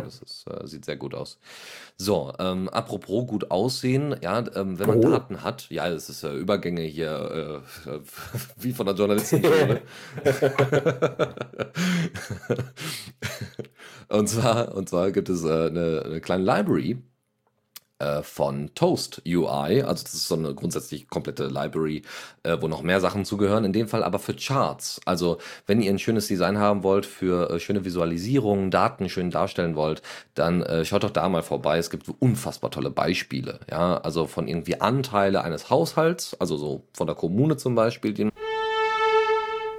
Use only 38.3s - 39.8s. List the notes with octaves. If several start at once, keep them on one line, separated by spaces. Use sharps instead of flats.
A4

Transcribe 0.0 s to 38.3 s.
Das ist, äh, sieht sehr gut aus. So, ähm, apropos gut aussehen, ja, ähm, wenn man oh. Daten hat, ja, es ist äh, Übergänge hier, äh, wie von der Journalistenschule. und zwar, und zwar gibt es äh, eine, eine kleine Library, äh, von Toast UI. Also das ist so eine grundsätzlich komplette Library, äh, wo noch mehr Sachen zugehören. In dem Fall aber für Charts. Also wenn ihr ein schönes Design haben wollt für äh, schöne Visualisierungen, Daten schön darstellen wollt, dann schaut doch da mal vorbei. Es gibt unfassbar tolle Beispiele. Ja, also von irgendwie Anteile eines Haushalts, also so von der Kommune zum Beispiel, den